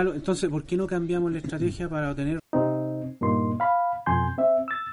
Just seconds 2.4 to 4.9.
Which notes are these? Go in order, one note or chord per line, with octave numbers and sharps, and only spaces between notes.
C3 C4 D#4
G2 A#2 A#3 D#4 C6
F5 B5
F2 B2 G#5 C6 G6
C4 E5
E6 A6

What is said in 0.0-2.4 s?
algo- entonces, ¿por qué no cambiamos la estrategia para obtener